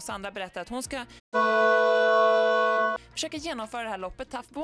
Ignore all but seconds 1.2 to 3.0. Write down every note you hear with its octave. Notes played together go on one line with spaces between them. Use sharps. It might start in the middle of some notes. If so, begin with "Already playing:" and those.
A3 B4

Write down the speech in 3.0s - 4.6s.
försöka genomföra det här loppet Tough